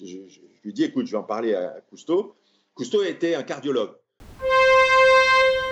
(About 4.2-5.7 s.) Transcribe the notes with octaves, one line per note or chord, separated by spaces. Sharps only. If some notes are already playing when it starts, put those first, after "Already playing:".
C5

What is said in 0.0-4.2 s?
je, lui dis Écoute, je vais en parler à Cousteau. Cousteau était un cardiologue.